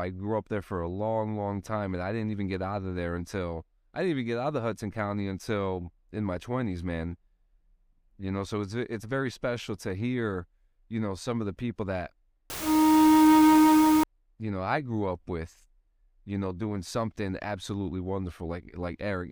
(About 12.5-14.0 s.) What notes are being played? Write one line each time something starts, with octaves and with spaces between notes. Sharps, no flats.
D#4